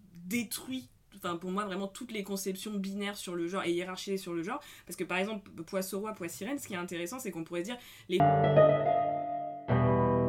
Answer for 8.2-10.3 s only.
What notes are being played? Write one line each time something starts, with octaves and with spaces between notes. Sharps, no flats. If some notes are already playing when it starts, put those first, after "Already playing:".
Already playing: F#2 D3 G3 F5
E5
D#5
E5
F5
E2 B2 G3